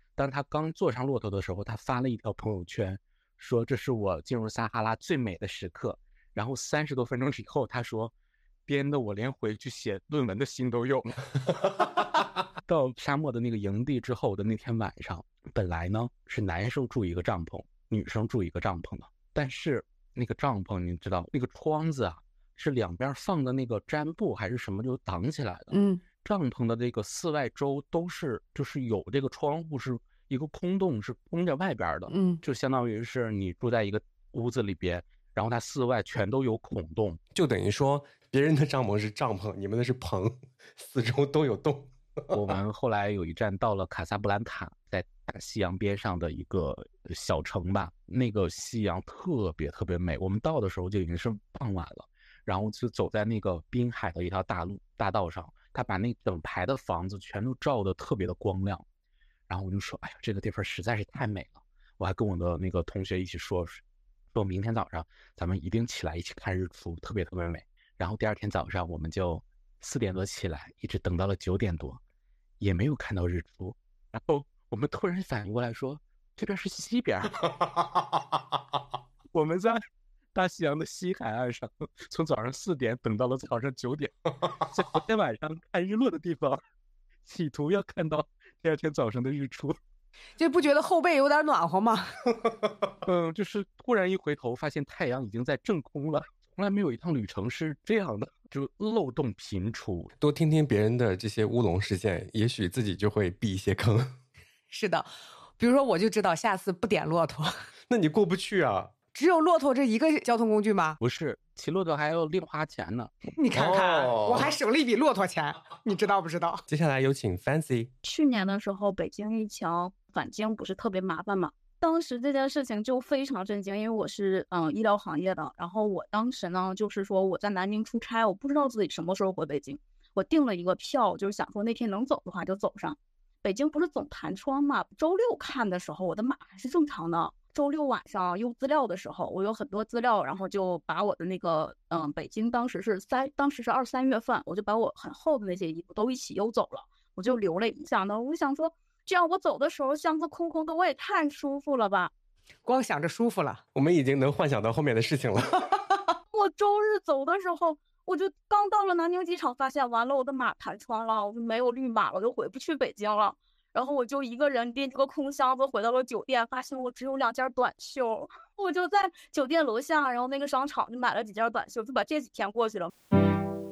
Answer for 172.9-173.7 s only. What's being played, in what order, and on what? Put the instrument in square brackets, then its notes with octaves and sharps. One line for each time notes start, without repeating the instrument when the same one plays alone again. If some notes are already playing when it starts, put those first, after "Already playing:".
[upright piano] G2 [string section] E3 G3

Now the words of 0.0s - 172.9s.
当她刚坐上骆驼的时候，她发了一条朋友圈，说这是我进入撒哈拉最美的时刻。然后三十多分钟以后，他说，编的我连回去写论文的心都有了。到沙漠的那个营地之后的那天晚上，本来呢是男生住一个帐篷，女生住一个帐篷的，但是那个帐篷，你知道那个窗子啊，是两边放的那个毡布还是什么就挡起来的。嗯，帐篷的这个四外周都是就是有这个窗户，是一个空洞，是通着外边的。嗯，就相当于是你住在一个屋子里边，然后它四外全都有孔洞，就等于说别人的帐篷是帐篷，你们的是棚，四周都有洞。我们后来有一站到了卡萨布兰卡，在大西洋边上的一个小城吧。那个夕阳特别特别美。我们到的时候就已经是傍晚了，然后就走在那个滨海的一条大路大道上，他把那整排的房子全都照得特别的光亮。然后我就说：“哎呀，这个地方实在是太美了。”我还跟我的那个同学一起说：“说明天早上咱们一定起来一起看日出，特别特别美。”然后第二天早上我们就。四点多起来，一直等到了九点多，也没有看到日出。然后我们突然反应过来，说这边是西边，我们在大西洋的西海岸上，从早上四点等到了早上九点，在昨天晚上看日落的地方，企图要看到第二天早上的日出，就不觉得后背有点暖和吗？嗯，就是突然一回头，发现太阳已经在正空了。从来没有一趟旅程是这样的，就漏洞频出。多听听别人的这些乌龙事件，也许自己就会避一些坑。是的，比如说我就知道下次不点骆驼。那你过不去啊？只有骆驼这一个交通工具吗？不是，骑骆驼还要另花钱呢。你看看，我还省了一笔骆驼钱，你知道不知道？接下来有请 Fancy。去年的时候，北京疫情返京不是特别麻烦嘛？当时这件事情就非常震惊，因为我是嗯医疗行业的，然后我当时呢就是说我在南宁出差，我不知道自己什么时候回北京，我订了一个票，就是想说那天能走的话就走上。北京不是总弹窗嘛？周六看的时候我的码还是正常的。周六晚上邮资料的时候，我有很多资料，然后就把我的那个嗯北京当时是三当时是二三月份，我就把我很厚的那些衣服都一起邮走了，我就留了一下呢，我想说。这样我走的时候箱子空空的，我也太舒服了吧！光想着舒服了，我们已经能幻想到后面的事情了。我周日走的时候，我就刚到了南宁机场，发现完了我的马弹窗了，我就没有绿码了，我就回不去北京了。然后我就一个人拎着个空箱子回到了酒店，发现我只有两件短袖，我就在酒店楼下，然后那个商场就买了几件短袖，就把这几天过去了。